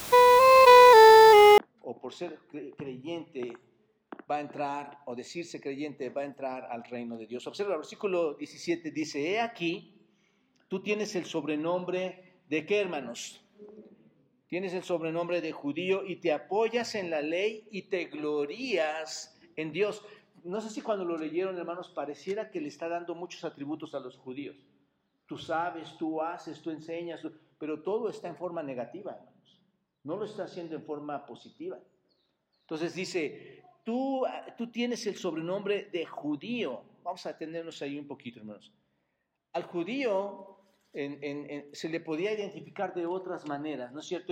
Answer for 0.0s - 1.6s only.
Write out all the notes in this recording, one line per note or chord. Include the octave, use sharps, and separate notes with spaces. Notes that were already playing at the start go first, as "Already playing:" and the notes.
B4
C5
B4
A4
G#4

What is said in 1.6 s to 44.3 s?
o por ser creyente, va a entrar, o decirse creyente, va a entrar al reino de Dios. Observa, el versículo 17 dice, he aquí, tú tienes el sobrenombre de qué, hermanos? Tienes el sobrenombre de judío y te apoyas en la ley y te glorías en Dios. No sé si cuando lo leyeron, hermanos, pareciera que le está dando muchos atributos a los judíos. Tú sabes, tú haces, tú enseñas, pero todo está en forma negativa, hermanos. No lo está haciendo en forma positiva. Entonces dice, tú, tú tienes el sobrenombre de judío. Vamos a atendernos ahí un poquito, hermanos. Al judío se le podía identificar de otras maneras, ¿no es cierto?